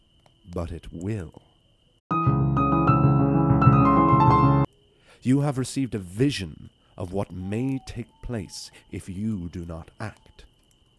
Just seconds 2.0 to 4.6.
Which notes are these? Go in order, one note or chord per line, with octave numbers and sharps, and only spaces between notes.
E3 D#6
C#2
C#2
C#3 D#6
E3 D#6
C#2 E6
C#2
C#3
E3
C#2
C#2 E6
D#6
C#3 C6
E3 C6
C#2 C6
A5
C#2 C6
C#3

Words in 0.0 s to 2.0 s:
but it will.